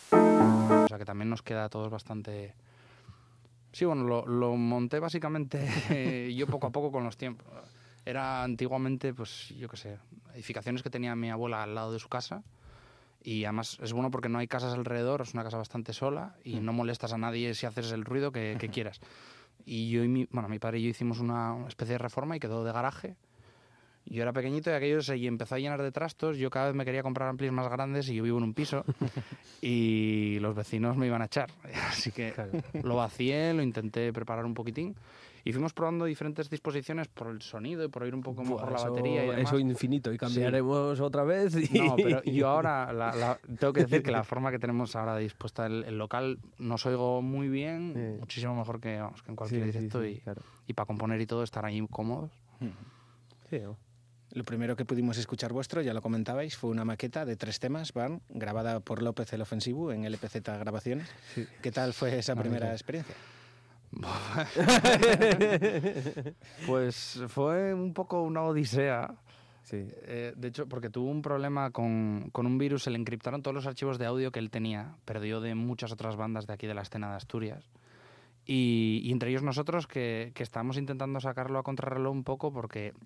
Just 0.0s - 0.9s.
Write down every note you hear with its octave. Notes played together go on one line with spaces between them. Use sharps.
F3 A3 D#4 A4
A2
A3 D#4 A4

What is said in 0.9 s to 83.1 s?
sea que también nos queda a todos bastante... Sí, bueno, lo, lo monté básicamente yo poco a poco con los tiempos. Era antiguamente, pues yo qué sé, edificaciones que tenía mi abuela al lado de su casa. Y además es bueno porque no hay casas alrededor, es una casa bastante sola y no molestas a nadie si haces el ruido que, que quieras. Y yo y mi, bueno, mi padre y yo hicimos una especie de reforma y quedó de garaje. Yo era pequeñito y aquello se empezó a llenar de trastos. Yo cada vez me quería comprar amplis más grandes y yo vivo en un piso y los vecinos me iban a echar. Así que lo vacié, lo intenté preparar un poquitín y fuimos probando diferentes disposiciones por el sonido y por oír un poco mejor Buah, la eso- batería y demás. Eso infinito, y cambiaremos otra vez. y- No, pero yo ahora la- la- tengo que decir que la forma que tenemos ahora dispuesta el, el local nos oigo muy bien, Sí. muchísimo mejor que, vamos, que en cualquier Sí, sí, directo sí, y, claro. y para componer y todo estar ahí cómodos. Sí, ¿no? Lo primero que pudimos escuchar vuestro, ya lo comentabais, fue una maqueta de tres temas, Barn, grabada por López el Ofensivo en LPZ Grabaciones. ¿Qué tal fue esa primera experiencia? Pues fue un poco una odisea. Sí. Eh, de hecho, porque tuvo un problema con, con un virus, se le encriptaron todos los archivos de audio que él tenía, perdió de muchas otras bandas de aquí de la escena de Asturias. Y, y entre ellos nosotros que, que estamos intentando sacarlo a contrarreloj un poco porque,